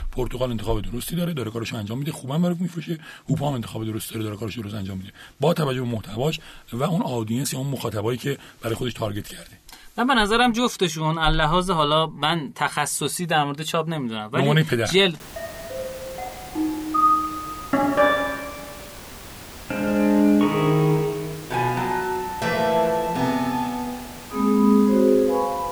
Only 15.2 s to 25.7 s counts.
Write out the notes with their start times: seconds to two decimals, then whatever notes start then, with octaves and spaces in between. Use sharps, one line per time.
15.36 E5
15.70 C5
16.18 F#5
16.55 D#4
16.94 D#6
17.73 C#4
17.97 D5
19.70 G#3 D4 C5 F6
20.41 D#3 E4 G#4 A#4 C#6
21.50 B2 F3 G#5
21.77 F#3 A5
22.42 E3 F3 A3 A#3 B4 E5
23.15 C3 B3 G#5
24.30 G#3 A#3 C4 G#4 B5 D#6
24.87 C4 F#4 G#4 C5 C#5
25.27 B4 F5 G#5 B5 C#6